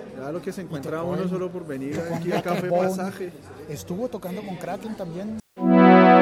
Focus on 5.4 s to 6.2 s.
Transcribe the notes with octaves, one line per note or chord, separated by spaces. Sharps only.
F#3 B3 E4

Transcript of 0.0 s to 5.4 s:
Lo que se encuentra uno solo por venir aquí a Café. Pasaje. Estuvo tocando con Kraken también.